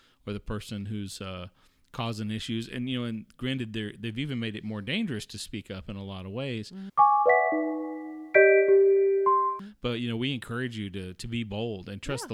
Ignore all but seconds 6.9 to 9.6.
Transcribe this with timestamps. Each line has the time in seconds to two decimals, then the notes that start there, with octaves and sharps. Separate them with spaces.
6.98 G#5 C#6 D6
7.26 B4 D5 E5 F#5 B6
7.52 D#4
8.34 G4 D5 D#5 G6 B6 D7
8.68 G4
9.26 C6